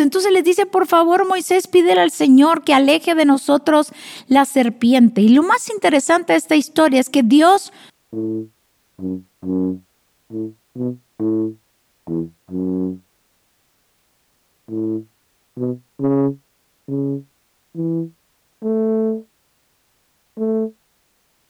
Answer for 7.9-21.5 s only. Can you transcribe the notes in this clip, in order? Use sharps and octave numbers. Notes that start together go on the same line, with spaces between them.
A2
F#2
F#2
A2
B2
A2
E2
F#2
A2
B2
C#3
C#3
E3
A3
A3